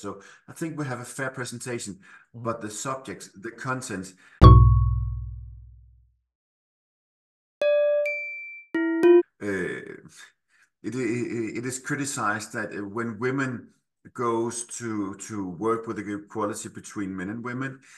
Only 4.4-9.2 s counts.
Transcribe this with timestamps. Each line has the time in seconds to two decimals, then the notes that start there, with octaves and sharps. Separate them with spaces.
4.42 B1 G#2 B2 C#6
7.62 D5
8.06 D7
8.75 E4
9.03 F4